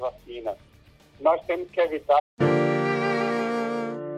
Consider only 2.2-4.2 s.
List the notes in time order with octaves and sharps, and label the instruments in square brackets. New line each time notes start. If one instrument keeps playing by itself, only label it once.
[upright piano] D3 F3 D4 [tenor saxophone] A#3 [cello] G4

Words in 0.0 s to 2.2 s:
vacinas. Nós temos que evitar